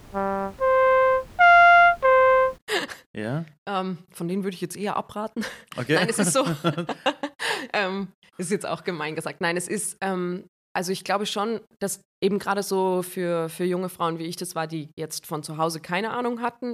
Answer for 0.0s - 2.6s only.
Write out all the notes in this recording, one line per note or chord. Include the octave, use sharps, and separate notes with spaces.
G3
C5
F5
C5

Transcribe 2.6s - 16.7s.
Ja. Ähm, von denen würde ich jetzt eher abraten. Okay. Nein, es ist so. ähm, ist jetzt auch gemein gesagt. Nein, es ist, ähm, also ich glaube schon, dass eben gerade so für, für junge Frauen wie ich das war, die jetzt von zu Hause keine Ahnung hatten mhm.